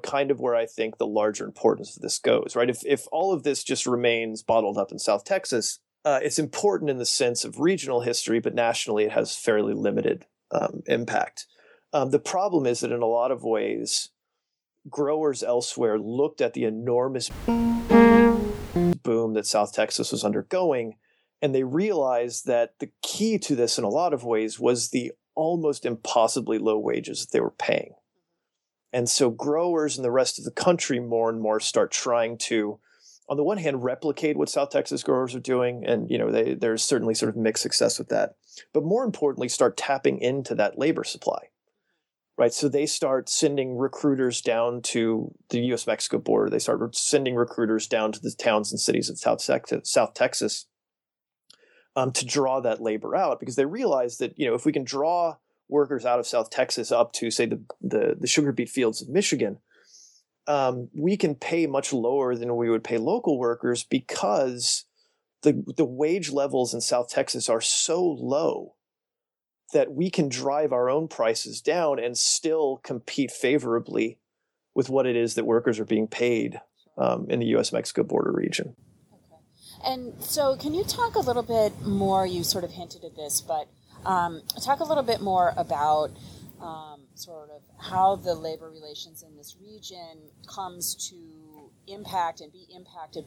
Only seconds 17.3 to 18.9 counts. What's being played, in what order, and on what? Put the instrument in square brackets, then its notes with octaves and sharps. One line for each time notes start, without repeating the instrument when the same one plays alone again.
[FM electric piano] A#3 A#4
[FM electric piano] G#3 G#4 [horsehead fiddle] A#3
[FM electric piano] F3 F4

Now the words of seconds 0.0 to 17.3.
kind of where I think the larger importance of this goes, right? If if all of this just remains bottled up in South Texas, uh, it's important in the sense of regional history, but nationally, it has fairly limited um, impact. Um, the problem is that in a lot of ways, growers elsewhere looked at the enormous